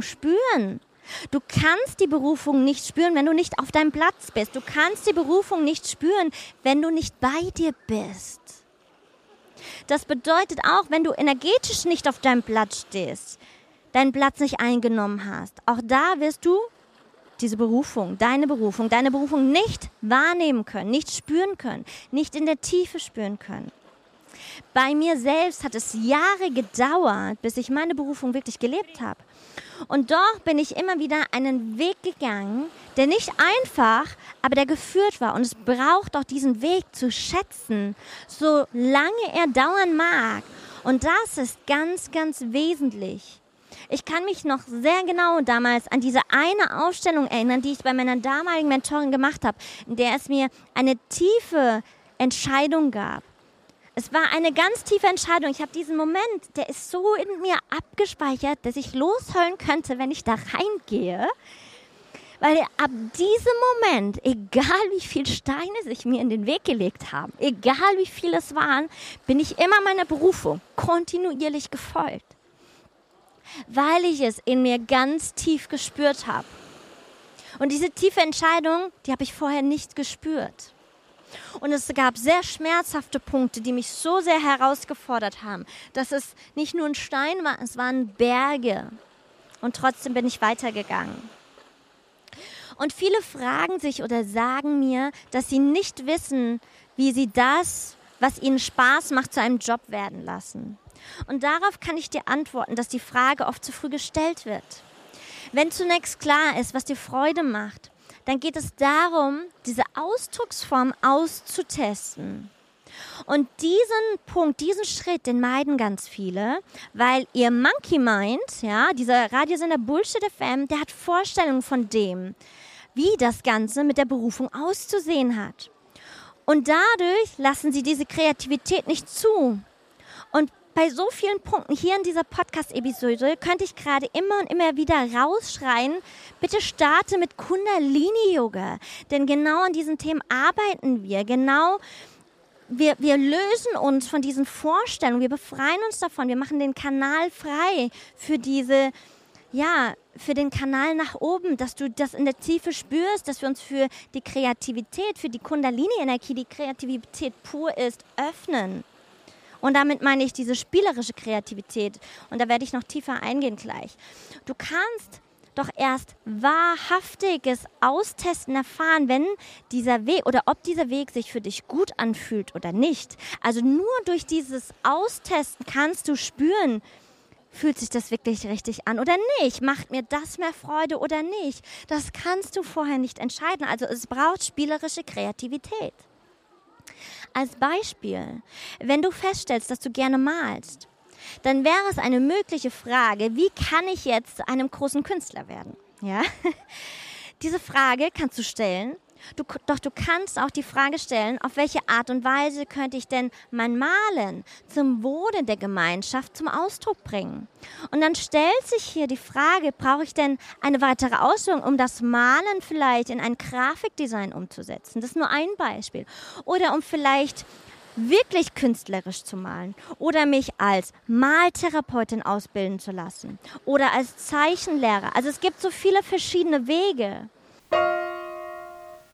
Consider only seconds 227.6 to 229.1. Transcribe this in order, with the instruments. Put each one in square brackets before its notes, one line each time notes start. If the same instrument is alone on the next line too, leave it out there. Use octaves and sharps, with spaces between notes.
[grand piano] F4 D#5 F5 C#6 F6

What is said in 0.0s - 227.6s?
spüren. Du kannst die Berufung nicht spüren, wenn du nicht auf deinem Platz bist. Du kannst die Berufung nicht spüren, wenn du nicht bei dir bist. Das bedeutet auch, wenn du energetisch nicht auf deinem Platz stehst, deinen Platz nicht eingenommen hast, auch da wirst du diese Berufung, deine Berufung, deine Berufung nicht wahrnehmen können, nicht spüren können, nicht in der Tiefe spüren können. Bei mir selbst hat es Jahre gedauert, bis ich meine Berufung wirklich gelebt habe. Und doch bin ich immer wieder einen Weg gegangen, der nicht einfach, aber der geführt war. Und es braucht auch diesen Weg zu schätzen, solange er dauern mag. Und das ist ganz, ganz wesentlich. Ich kann mich noch sehr genau damals an diese eine Aufstellung erinnern, die ich bei meiner damaligen Mentorin gemacht habe, in der es mir eine tiefe Entscheidung gab. Es war eine ganz tiefe Entscheidung. Ich habe diesen Moment, der ist so in mir abgespeichert, dass ich losheulen könnte, wenn ich da reingehe. Weil ab diesem Moment, egal wie viele Steine sich mir in den Weg gelegt haben, egal wie viele es waren, bin ich immer meiner Berufung kontinuierlich gefolgt. Weil ich es in mir ganz tief gespürt habe. Und diese tiefe Entscheidung, die habe ich vorher nicht gespürt. Und es gab sehr schmerzhafte Punkte, die mich so sehr herausgefordert haben, dass es nicht nur ein Stein war, es waren Berge. Und trotzdem bin ich weitergegangen. Und viele fragen sich oder sagen mir, dass sie nicht wissen, wie sie das, was ihnen Spaß macht, zu einem Job werden lassen. Und darauf kann ich dir antworten, dass die Frage oft zu früh gestellt wird. Wenn zunächst klar ist, was dir Freude macht, dann geht es darum, diese Ausdrucksform auszutesten. Und diesen Punkt, diesen Schritt, den meiden ganz viele, weil ihr Monkey Mind, ja, dieser Radiosender Bullshit FM, der hat Vorstellungen von dem, wie das Ganze mit der Berufung auszusehen hat. Und dadurch lassen sie diese Kreativität nicht zu. Und bei so vielen Punkten hier in dieser Podcast-Episode könnte ich gerade immer und immer wieder rausschreien, bitte starte mit Kundalini-Yoga. Denn genau an diesen Themen arbeiten wir. Genau, wir, wir lösen uns von diesen Vorstellungen, wir befreien uns davon, wir machen den Kanal frei für diese, ja, für den Kanal nach oben, dass du das in der Tiefe spürst, dass wir uns für die Kreativität, für die Kundalini-Energie, die Kreativität pur ist, öffnen. Und damit meine ich diese spielerische Kreativität. Und da werde ich noch tiefer eingehen gleich. Du kannst doch erst wahrhaftiges Austesten erfahren, wenn dieser Weg oder ob dieser Weg sich für dich gut anfühlt oder nicht. Also nur durch dieses Austesten kannst du spüren, Fühlt sich das wirklich richtig an oder nicht? Macht mir das mehr Freude oder nicht? Das kannst du vorher nicht entscheiden. Also es braucht spielerische Kreativität. Als Beispiel, wenn du feststellst, dass du gerne malst, dann wäre es eine mögliche Frage, wie kann ich jetzt zu einem großen Künstler werden? Ja? Diese Frage kannst du stellen Du, doch du kannst auch die Frage stellen, auf welche Art und Weise könnte ich denn mein Malen zum Wohle der Gemeinschaft zum Ausdruck bringen? Und dann stellt sich hier die Frage, brauche ich denn eine weitere Ausführung, um das Malen vielleicht in ein Grafikdesign umzusetzen? Das ist nur ein Beispiel. Oder um vielleicht wirklich künstlerisch zu malen oder mich als Maltherapeutin ausbilden zu lassen oder als Zeichenlehrer. Also es gibt so viele verschiedene Wege.